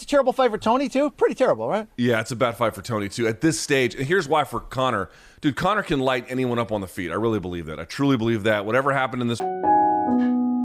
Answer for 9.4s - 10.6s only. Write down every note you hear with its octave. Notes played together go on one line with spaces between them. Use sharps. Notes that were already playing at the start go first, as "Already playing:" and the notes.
Already playing: F#3 F#5
D#4 G#5
B3